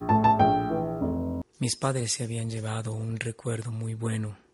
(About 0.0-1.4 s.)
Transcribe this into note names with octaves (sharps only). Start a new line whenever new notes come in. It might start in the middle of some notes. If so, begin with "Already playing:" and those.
Already playing: A#1
A2 A5
A5
A#1 G5
E3
F1